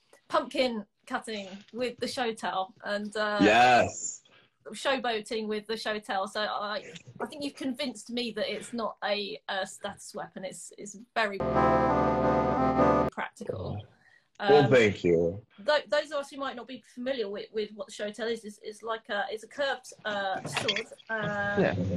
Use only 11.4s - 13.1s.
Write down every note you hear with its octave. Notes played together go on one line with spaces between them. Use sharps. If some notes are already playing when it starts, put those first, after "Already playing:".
Already playing: D2 C3 F3
C4 E4
D2 C3 F3 B3 D4
B3 D4
D4
D2 C3 F3 C4
B3 D4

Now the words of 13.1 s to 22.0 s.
practical Well, Um, thank you. th- those of us who might not be familiar with, with what the shotel is, is, is like a it's a curved uh, sword. Uh, Yeah.